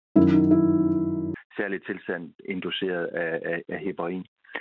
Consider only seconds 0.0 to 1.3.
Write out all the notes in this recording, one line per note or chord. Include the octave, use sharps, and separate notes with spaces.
F#2 D#3 F#3 E4
D#4
E4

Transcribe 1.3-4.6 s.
særlige tilstand induceret af, af, af heparin.